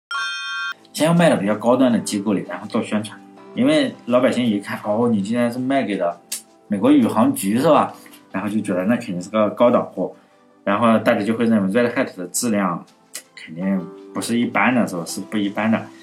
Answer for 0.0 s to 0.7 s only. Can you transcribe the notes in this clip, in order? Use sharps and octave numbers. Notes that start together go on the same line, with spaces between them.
C#6 F6 G6